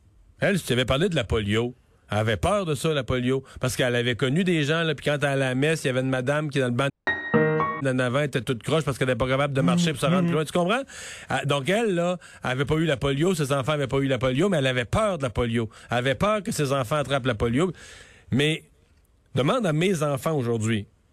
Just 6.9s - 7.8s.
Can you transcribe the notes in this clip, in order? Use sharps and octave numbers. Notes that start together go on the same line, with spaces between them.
A#6
D#3
C#6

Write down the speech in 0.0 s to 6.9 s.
elle, je t'avais parlé de la polio. Elle avait peur de ça, la polio, parce qu'elle avait connu des gens, là, puis quand elle allait à la messe, il y avait une madame qui, dans le banc